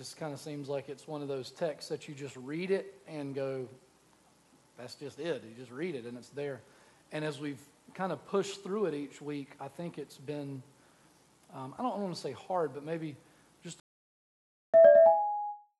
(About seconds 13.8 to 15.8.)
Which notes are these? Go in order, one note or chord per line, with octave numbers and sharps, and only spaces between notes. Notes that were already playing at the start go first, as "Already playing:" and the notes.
E5
D5
E5
G#5